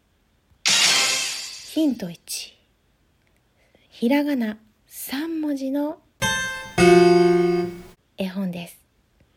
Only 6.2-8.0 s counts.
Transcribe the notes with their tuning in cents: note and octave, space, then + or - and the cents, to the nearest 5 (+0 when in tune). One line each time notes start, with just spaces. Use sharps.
C5 +0 A5 +0
F3 +0 F#4 +0 F#5 -35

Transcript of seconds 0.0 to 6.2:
ヒント1。ひらがな 3文字の